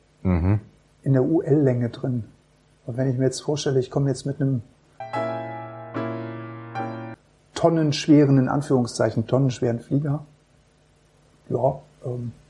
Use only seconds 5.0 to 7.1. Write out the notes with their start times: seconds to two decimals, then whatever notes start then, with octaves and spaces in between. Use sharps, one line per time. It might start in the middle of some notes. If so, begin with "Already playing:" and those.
Already playing: A#2 E5 G5
5.13 A#2 A#3 C#4 E4 E5 G#5
5.94 A#2 A#3 C#4 E4
6.75 A#2 A#3 C#4 E4 G5